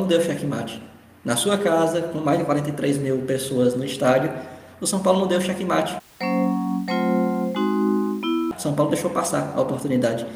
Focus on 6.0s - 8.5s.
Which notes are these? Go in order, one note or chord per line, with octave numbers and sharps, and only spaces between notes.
F#3 A#3 C#4 C5
F#3 A3 C4 F4 C5
G#3 C4 D#4 F#4
B3 E4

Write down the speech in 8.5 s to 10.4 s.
O São Paulo deixou passar a oportunidade.